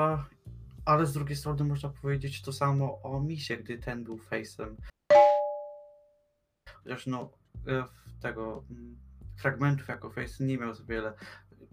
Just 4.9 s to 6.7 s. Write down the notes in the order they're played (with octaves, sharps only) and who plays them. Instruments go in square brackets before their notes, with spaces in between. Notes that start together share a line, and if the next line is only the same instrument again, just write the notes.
[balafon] D5 G#5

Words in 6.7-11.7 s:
Chociaż no e, tego mm, fragmentów jako face nie miał za wiele.